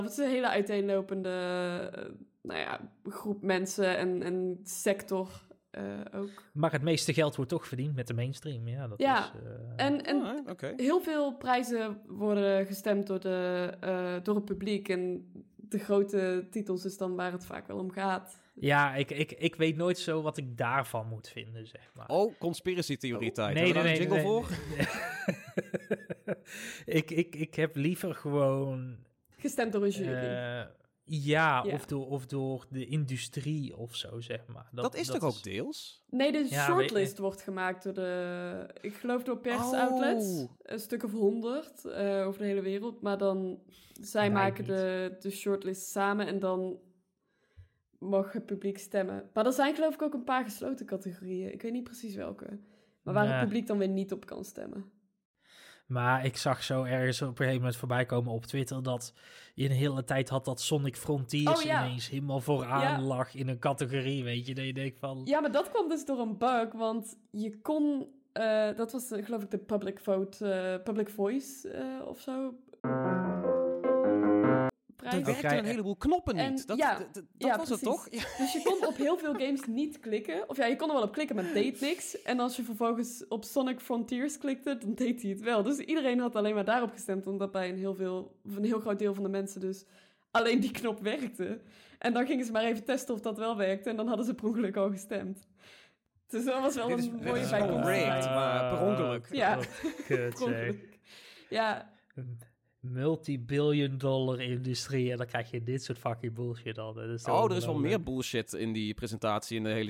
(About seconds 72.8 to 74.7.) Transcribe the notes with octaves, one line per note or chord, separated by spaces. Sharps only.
C3
F#3
F2
C4
F3
C4
G#2
G#2
C3